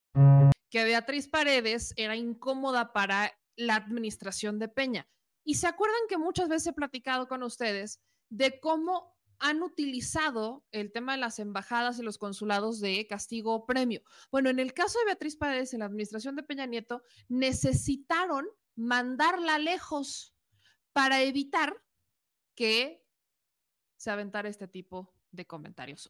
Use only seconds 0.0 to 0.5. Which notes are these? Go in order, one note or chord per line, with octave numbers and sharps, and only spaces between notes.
C#3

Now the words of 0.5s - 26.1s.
que Beatriz Paredes era incómoda para la administración de Peña? Y se acuerdan que muchas veces he platicado con ustedes de cómo han utilizado el tema de las embajadas y los consulados de castigo o premio. Bueno, en el caso de Beatriz Paredes, en la administración de Peña Nieto, necesitaron mandarla lejos para evitar que se aventara este tipo de comentarios.